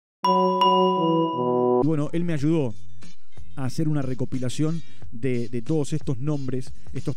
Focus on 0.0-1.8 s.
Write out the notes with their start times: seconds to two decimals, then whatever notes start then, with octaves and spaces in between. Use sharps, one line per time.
0.24 F#3 B5
0.61 F#3 B5
0.97 E3
1.35 B2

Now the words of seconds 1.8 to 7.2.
bueno, él me ayudó hacer una recopilación de, todos estos nombres, estos